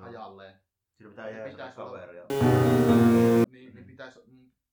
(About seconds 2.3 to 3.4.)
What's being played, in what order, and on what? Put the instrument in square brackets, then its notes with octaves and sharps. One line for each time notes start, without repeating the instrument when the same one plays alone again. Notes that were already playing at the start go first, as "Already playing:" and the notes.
Already playing: [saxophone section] C#3
[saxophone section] D#2 [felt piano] B2
[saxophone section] A#3
[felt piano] A#2 [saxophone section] A#3
[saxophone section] F3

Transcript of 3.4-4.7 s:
Niin, Mm. niin pitäisi, mm,